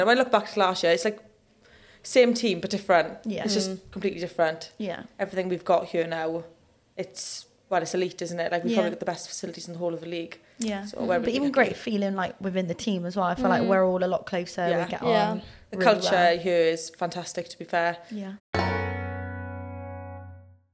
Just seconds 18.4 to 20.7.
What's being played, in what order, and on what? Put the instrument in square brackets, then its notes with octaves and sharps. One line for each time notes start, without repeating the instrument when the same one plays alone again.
[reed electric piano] F#2 [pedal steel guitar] B3 C#4 [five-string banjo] A4 A#4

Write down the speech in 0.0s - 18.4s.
When I look back to last year, it's like same team but different. Yeah. It's just mm. completely different. Yeah. Everything we've got here now, it's well, it's elite, isn't it? Like we've Yeah. probably got the best facilities in the whole of the league. Yeah. So we're mm. But even lucky. great feeling like within the team as well. I feel like mm. we're all a lot closer. Yeah. We get Yeah. on. The really culture well. here is fantastic. To be fair, Yeah.